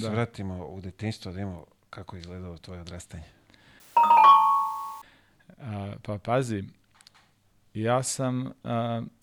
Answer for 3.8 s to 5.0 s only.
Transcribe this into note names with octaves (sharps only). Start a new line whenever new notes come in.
A#5
D#6
A#5
A5
C#6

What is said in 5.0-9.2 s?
A, pa pazi, ja sam a,